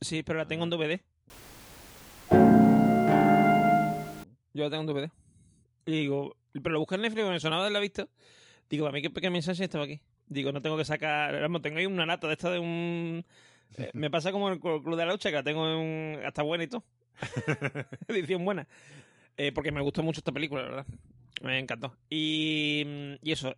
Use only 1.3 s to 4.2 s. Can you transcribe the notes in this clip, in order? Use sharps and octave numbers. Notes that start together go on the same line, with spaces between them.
B1 D#3 F3 A3 C#4 F5
D#3 G#3 D4